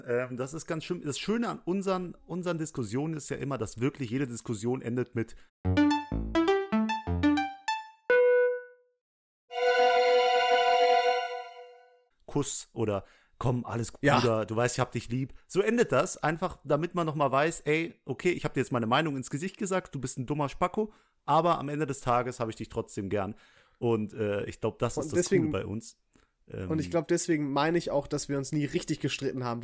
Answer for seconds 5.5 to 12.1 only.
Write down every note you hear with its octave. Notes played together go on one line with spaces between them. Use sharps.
F#2
D4
A5
A1
E4
G4
A3
A5
F2
D4
G5
A5
B4
B4 F5 F#5 F6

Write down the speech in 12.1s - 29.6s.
Kuss oder komm, alles gut, Ja. Bruder, du weißt, ich hab dich lieb. So endet das, einfach damit man nochmal weiß, ey, okay, ich habe dir jetzt meine Meinung ins Gesicht gesagt, du bist ein dummer Spacko, aber am Ende des Tages habe ich dich trotzdem gern. Und äh, ich glaube, das ist Und das deswegen- Coole bei uns. Ähm, Und ich glaube, deswegen meine ich auch, dass wir uns nie richtig gestritten haben,